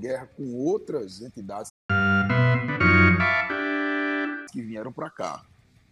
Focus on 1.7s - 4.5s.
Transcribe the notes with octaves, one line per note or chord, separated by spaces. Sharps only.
G2 F5 F6
B2 B3 E5 C6
D3 B3
F#2 F3 D#4 C#5 C#6 F6
E5 F5 A5 B5 C#6 D6
D4 E4 G4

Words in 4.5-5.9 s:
que vieram para cá.